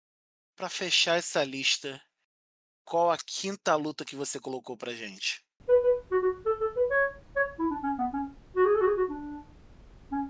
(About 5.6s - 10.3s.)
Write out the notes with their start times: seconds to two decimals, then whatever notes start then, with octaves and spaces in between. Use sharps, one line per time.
5.69 B4
5.84 B4
6.12 F#4
6.23 F#4
6.46 A4
6.61 A4
6.76 B4
6.91 C#5
7.36 C#5
7.59 E4
7.71 D4
7.83 C#4
7.99 B3
8.13 C#4
8.56 F#4
8.65 G#4
8.75 A4
8.81 F#4
8.86 G#4
8.97 F#4
9.09 D4
10.12 C#4